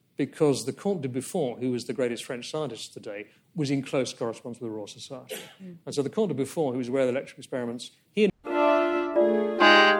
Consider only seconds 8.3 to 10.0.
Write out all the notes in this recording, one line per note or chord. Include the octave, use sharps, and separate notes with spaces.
D4 F4 A#4 E5
A3 F4 G#4 D5
G#3 D#4 F4 G4 G5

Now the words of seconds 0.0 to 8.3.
because the Comte de Buffon, who was the greatest French scientist of the day, was in close correspondence with the Royal Society. Mm. And so the Comte de Buffon, who was aware of the electric experiments, he and